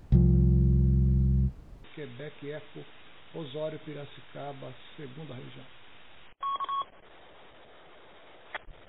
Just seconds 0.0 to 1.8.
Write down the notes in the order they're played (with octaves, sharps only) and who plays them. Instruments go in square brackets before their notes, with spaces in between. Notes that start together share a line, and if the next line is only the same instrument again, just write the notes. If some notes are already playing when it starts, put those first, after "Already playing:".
[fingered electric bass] C2 F3